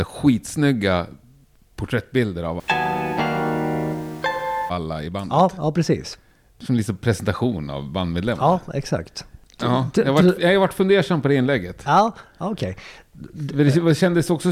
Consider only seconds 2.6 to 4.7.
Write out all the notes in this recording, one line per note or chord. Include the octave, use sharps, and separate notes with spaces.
D#2 F#3 B3 G#5 A5
D#2 D#3 G3 A#3 F#4 F5
C5 A5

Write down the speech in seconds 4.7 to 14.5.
alla i bandet. Ja, ja, precis. Som liksom presentation av bandmedlemmar. Ja, exakt. Ja, jag, har varit, jag har varit fundersam på det inlägget. Ja, okej. För Det kändes också